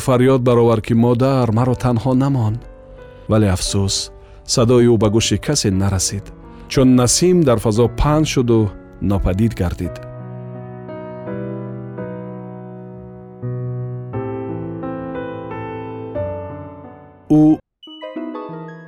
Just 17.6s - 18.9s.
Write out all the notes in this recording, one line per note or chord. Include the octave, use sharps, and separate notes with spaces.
D#4 F#7
C5 D#5 B5 B6
B3 D#4 E4 F#4 E5
G#4 B4 A5 C#6 D#6
E3 A#4
G#6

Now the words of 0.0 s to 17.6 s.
фарёд баровард ки модар маро танҳо намон вале афсӯс садои ӯ ба гӯши касе нарасид чун насим дар фазо паҳн шуду нопадид гардид ӯ